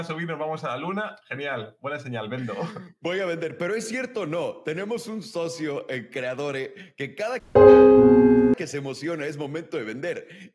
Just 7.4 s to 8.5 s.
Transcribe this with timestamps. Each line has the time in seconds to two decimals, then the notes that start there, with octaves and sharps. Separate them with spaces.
7.55 C2 G#4 C5
7.97 B2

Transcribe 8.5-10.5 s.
que se emociona es momento de vender.